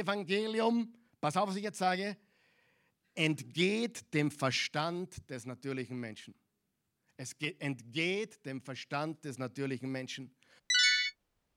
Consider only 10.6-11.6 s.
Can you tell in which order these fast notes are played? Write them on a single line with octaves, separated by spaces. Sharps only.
B6 F#6 A6 C#7